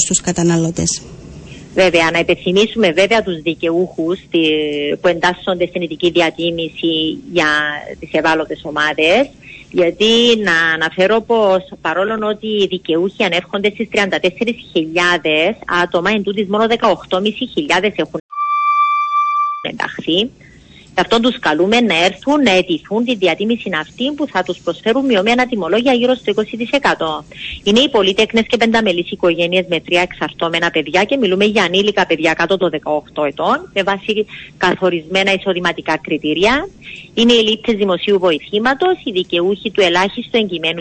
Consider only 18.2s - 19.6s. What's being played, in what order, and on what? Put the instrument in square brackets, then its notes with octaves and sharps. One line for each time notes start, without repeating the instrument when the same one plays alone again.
[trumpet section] D6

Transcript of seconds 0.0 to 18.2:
τους καταναλωτές. Βέβαια, να υπενθυμίσουμε βέβαια τους δικαιούχους που εντάσσονται στην ειδική διατίμηση για τις ευάλωτες ομάδες γιατί να αναφέρω πως παρόλο ότι οι δικαιούχοι ανέρχονται στις 34.000 άτομα, εν τούτης μόνο 18.500 έχουν